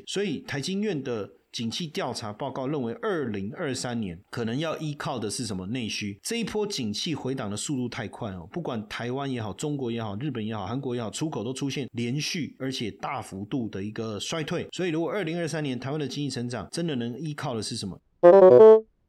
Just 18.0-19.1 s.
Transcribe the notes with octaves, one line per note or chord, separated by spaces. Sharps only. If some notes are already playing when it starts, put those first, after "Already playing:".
F3
G3
F#3
B2
A3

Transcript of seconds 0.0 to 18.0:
所以台经院的。景气调查报告认为，二零二三年可能要依靠的是什么内需？这一波景气回档的速度太快哦，不管台湾也好，中国也好，日本也好，韩国也好，出口都出现连续而且大幅度的一个衰退。所以，如果二零二三年台湾的经济成长真的能依靠的是什么？